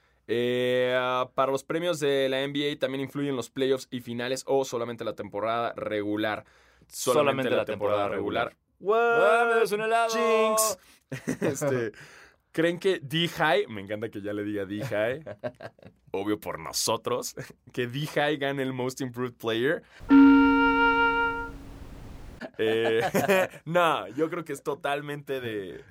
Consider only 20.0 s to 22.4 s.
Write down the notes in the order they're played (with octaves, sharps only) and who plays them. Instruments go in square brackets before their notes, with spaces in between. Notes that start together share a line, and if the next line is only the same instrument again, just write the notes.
[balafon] C#4 [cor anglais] A#4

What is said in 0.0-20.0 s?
Eh, para los premios de la NBA también influyen los playoffs y finales o solamente la temporada regular. Solamente la temporada regular. ¡Ah, me das un helado! Jinx. Este, ¿Creen que D-High, me encanta que ya le diga D-High, obvio por nosotros, que D-High gane el Most Improved Player?